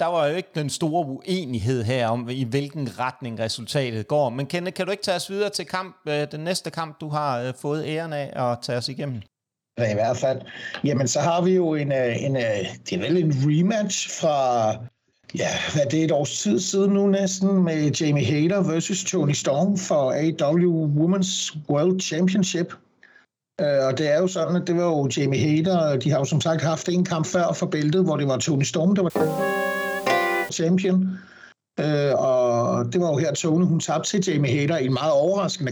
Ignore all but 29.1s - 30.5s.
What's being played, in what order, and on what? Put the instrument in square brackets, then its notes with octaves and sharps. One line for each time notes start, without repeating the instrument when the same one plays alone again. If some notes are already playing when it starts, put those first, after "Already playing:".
[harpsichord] G#2 D#3 [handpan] F#3 C4
[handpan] G3 [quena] C#5
[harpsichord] C4 C6 [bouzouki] F4 G4 [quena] B4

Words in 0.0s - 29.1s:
Der var jo ikke den store uenighed her om, i hvilken retning resultatet går. Men Kenneth, kan du ikke tage os videre til kamp, øh, den næste kamp, du har øh, fået æren af at tage os igennem? Ja, i hvert fald. Jamen, så har vi jo en, øh, en, en, det er vel en rematch fra, ja, hvad det er et års tid siden nu næsten, med Jamie Hader versus Tony Storm for AW Women's World Championship. Øh, og det er jo sådan, at det var jo Jamie Hader, de har jo som sagt haft en kamp før for bæltet, hvor det var Tony Storm, der var